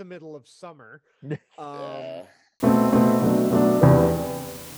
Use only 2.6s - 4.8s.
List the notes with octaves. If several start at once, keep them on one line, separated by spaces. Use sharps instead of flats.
B2 A3 C4
B2 A3 C4
B2 F#3 A3 D4
B2 F#3 A3 D4
E2 C3 E3 B3 D4